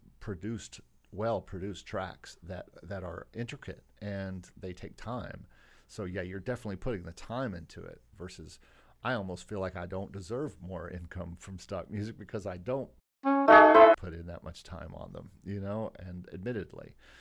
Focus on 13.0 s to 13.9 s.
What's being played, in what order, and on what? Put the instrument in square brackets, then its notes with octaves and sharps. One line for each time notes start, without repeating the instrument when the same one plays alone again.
[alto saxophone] C#4
[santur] A3 F#4 G#4 [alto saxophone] D#4
[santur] E4 C5 E5 [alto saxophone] A4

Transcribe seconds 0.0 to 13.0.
produced well produced tracks that that are intricate and they take time. So yeah, you're definitely putting the time into it versus I almost feel like I don't deserve more income from stock music because I don't